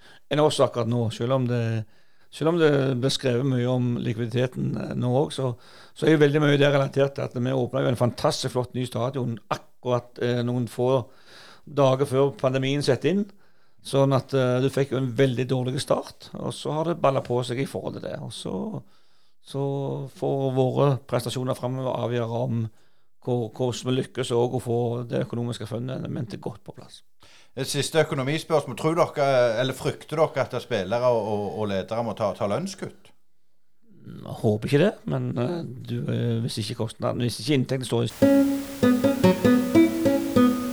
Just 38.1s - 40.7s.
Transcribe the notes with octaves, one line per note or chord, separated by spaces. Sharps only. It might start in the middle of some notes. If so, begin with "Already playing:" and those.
C#4
B3
C#4
F#3
B3
E4
C#4
B3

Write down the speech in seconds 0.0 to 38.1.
en oss akkurat nå. Selv om det, selv om det ble skrevet mye om likviditeten eh, nå òg, så, så, er veldig mye det relatert til at vi åpna en fantastisk flott ny stadion akkurat eh, noen få dager før pandemien setter inn. Sånn at eh, du fikk jo en veldig dårlig start, og så har det balla på seg i forhold til det. og så så får våre prestasjoner framover avgjøre om hvordan vi lykkes òg å få det økonomiske fundamentet godt på plass. Et siste økonomispørsmål. Tror dere, eller Frykter dere at spillere og, og ledere må ta, ta lønnskutt? Jeg håper ikke det, men uh, du, uh, hvis ikke, hvis ikke inntektene står i